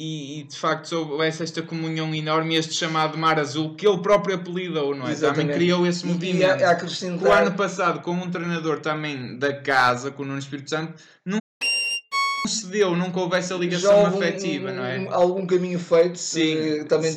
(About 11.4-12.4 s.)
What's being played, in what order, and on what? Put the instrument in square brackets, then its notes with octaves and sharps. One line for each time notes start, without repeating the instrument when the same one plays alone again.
[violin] F7
C#6